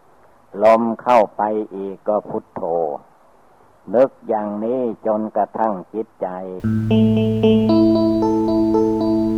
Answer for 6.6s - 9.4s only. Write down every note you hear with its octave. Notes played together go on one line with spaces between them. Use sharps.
A2
A3
A3
A3
E4
E4
A4
E4
A4
E4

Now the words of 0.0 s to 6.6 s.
ลมเข้าไปอีกก็พุทโธนึกอย่างนี้จนกระทั่งจิตใจ